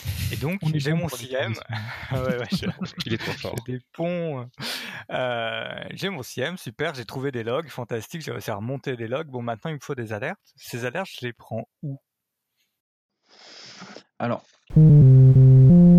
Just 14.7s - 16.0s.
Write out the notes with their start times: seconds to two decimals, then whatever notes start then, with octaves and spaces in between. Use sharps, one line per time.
14.76 D#3
14.89 D3
15.01 C3
15.35 C3
15.70 F3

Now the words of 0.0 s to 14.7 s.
Et donc, j'ai mon CIEM. Ah ouais, ouais, je- Il est trop fort. j'ai des ponts. Euh, j'ai mon CIEM, super, j'ai trouvé des logs, fantastique, j'ai réussi à remonter des logs. Bon, maintenant, il me faut des alertes. Ces alertes, je les prends où? Alors,